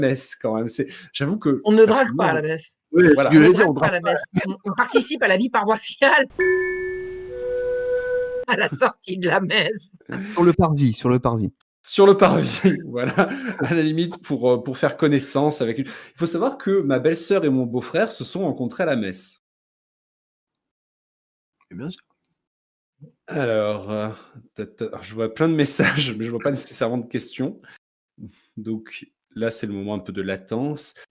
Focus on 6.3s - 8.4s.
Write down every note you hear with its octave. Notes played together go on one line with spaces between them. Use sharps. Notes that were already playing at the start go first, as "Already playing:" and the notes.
F#4 A6 C#7
B4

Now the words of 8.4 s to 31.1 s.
à la sortie de la messe. Sur le parvis, sur le parvis. sur le parvis, voilà, à la limite pour, euh, pour faire connaissance avec une. Il faut savoir que ma belle-sœur et mon beau-frère se sont rencontrés à la messe. Bien sûr. Alors, euh, alors, je vois plein de messages, mais je vois pas nécessairement de questions. Donc là, c'est le moment un peu de latence.